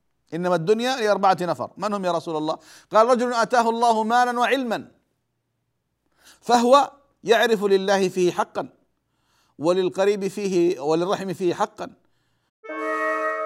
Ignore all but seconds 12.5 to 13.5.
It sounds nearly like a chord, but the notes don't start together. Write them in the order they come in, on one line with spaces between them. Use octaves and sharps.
A4 D#4 C#5 D#5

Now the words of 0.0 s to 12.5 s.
إنما الدنيا لأربعة نفر. من هم يا رسول الله؟ قال رجل آتاه الله مالا وعلما فهو يعرف لله فيه حقا وللقريب فيه وللرحم فيه حقا